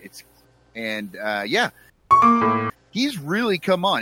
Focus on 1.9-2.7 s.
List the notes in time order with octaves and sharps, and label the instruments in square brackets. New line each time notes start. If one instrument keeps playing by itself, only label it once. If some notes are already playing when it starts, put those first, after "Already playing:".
[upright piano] C#6
A#3 D6
A2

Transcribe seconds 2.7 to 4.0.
he's really come on.